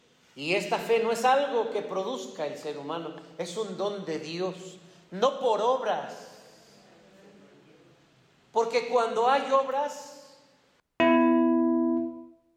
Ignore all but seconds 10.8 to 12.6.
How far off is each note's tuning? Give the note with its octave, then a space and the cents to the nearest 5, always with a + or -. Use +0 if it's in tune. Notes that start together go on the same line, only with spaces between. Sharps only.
B3 +25 E4 +10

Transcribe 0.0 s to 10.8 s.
Y esta fe no es algo que produzca el ser humano, es un don de Dios, no por obras, porque cuando hay obras,